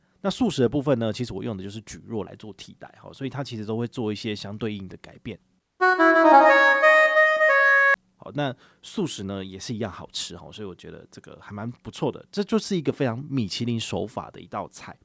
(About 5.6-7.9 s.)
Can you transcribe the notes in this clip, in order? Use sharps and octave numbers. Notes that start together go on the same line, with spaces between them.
F#4
E4
E4
D#4
C#4
D#4
D#5
C#5
D#5
D#5
D#5
C#5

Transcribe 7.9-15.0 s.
好，那素食呢也是一样好吃哈，所以我觉得这个还蛮不错的，这就是一个非常米其林手法的一道菜。